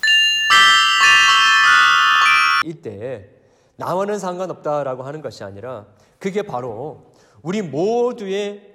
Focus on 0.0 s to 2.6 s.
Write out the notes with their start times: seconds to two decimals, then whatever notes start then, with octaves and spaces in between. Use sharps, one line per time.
0.03 A6 F7
0.50 D6 E6 G6 B6 C7 G7
1.01 C#6 D6 A6 D#7 F7
1.28 C#6 E6 G7
1.64 D#6 F6 F#6
2.21 C#6 D7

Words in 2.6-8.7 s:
이때에 나와는 상관없다라고 하는 것이 아니라 그게 바로 우리 모두의